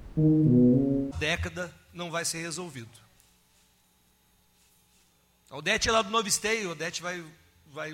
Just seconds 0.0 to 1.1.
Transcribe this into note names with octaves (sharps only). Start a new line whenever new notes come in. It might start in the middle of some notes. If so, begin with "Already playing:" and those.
D#3
B2
C#3